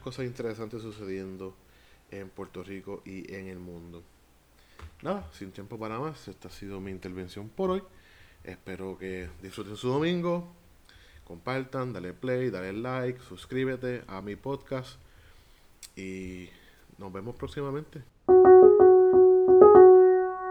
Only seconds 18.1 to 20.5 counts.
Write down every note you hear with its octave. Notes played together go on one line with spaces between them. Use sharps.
F#4
F#4
G#4
F#4
F#4
F#4
G#4
F#4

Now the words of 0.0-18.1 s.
cosas interesantes sucediendo en Puerto Rico y en el mundo. Nada, sin tiempo para más, esta ha sido mi intervención por hoy. Espero que disfruten su domingo, compartan, dale play, dale like, suscríbete a mi podcast y nos vemos próximamente,